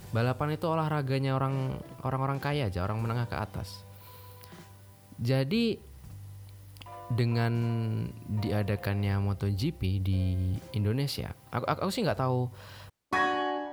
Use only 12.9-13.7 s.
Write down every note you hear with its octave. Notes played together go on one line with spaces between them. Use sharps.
D4 F#4 G#5 B5 C#6 G#6 A#6